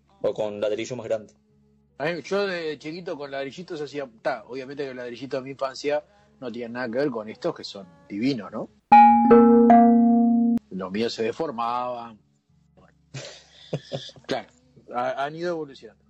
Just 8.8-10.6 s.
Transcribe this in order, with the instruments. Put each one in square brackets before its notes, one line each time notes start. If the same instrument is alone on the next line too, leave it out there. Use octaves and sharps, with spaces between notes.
[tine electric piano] A#3 [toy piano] G#5
[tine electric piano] C4
[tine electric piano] A#3 [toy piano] A#4
[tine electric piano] A#3 [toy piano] F5